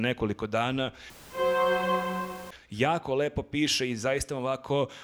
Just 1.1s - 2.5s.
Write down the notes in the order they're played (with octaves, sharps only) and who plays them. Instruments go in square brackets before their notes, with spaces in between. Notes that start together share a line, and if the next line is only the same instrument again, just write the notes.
[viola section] F#3 C5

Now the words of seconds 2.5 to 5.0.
jako lepo piše i zaista ovako